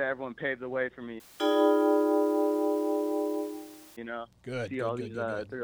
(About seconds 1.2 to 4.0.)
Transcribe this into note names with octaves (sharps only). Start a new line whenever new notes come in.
D#4 F4 G#4 D5 G5 B5